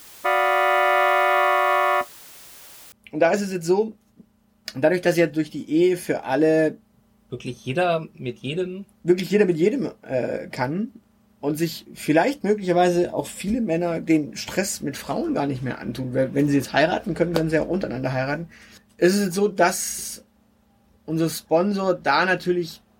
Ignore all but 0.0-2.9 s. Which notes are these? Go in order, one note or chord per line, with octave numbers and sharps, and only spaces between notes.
F#4 D5 F5 B5 C#6 D#6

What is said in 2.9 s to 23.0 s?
Und da ist es jetzt so, dadurch, dass ja durch die Ehe für alle Wirklich jeder mit jedem. wirklich jeder mit jedem äh, kann, und sich vielleicht möglicherweise auch viele Männer den Stress mit Frauen gar nicht mehr antun. Weil Wenn sie jetzt heiraten können, können sie auch untereinander heiraten. Es ist so, dass unser Sponsor da natürlich